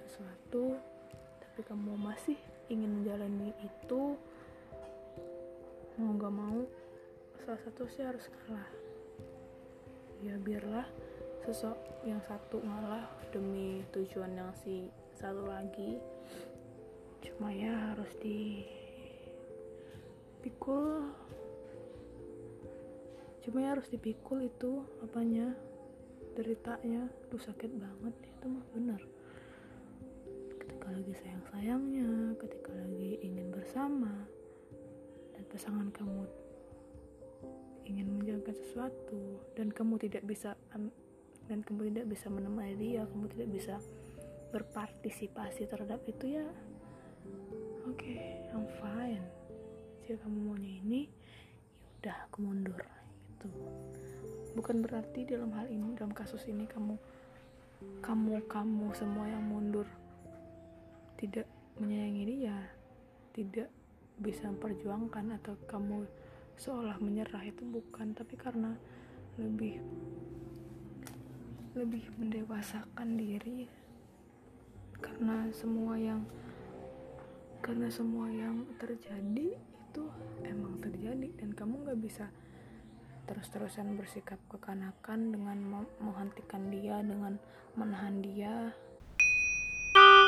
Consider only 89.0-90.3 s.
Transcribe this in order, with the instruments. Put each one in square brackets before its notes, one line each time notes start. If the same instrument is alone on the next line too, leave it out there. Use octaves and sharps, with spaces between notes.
[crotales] D#7
[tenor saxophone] G4 [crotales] D#6 F#6 G7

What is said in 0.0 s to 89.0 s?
sesuatu tapi kamu masih ingin menjalani itu mau gak mau salah satu sih harus kalah. Ya biarlah sosok yang satu ngalah demi tujuan yang si satu lagi. Cuma ya harus di pikul. Cuma ya harus dipikul itu apanya? Deritanya tuh sakit banget itu mah bener lagi sayang-sayangnya ketika lagi ingin bersama dan pasangan kamu ingin menjalankan sesuatu dan kamu tidak bisa dan kamu tidak bisa menemani dia kamu tidak bisa berpartisipasi terhadap itu ya oke okay, I'm fine. Jika kamu maunya ini ya udah aku mundur itu bukan berarti dalam hal ini dalam kasus ini kamu kamu kamu semua yang mundur tidak menyayangi dia tidak bisa memperjuangkan atau kamu seolah menyerah itu bukan. Tapi karena lebih lebih mendewasakan diri karena semua yang karena semua yang terjadi itu emang terjadi. Dan kamu nggak bisa terus-terusan bersikap kekanakan dengan menghentikan dia dengan menahan dia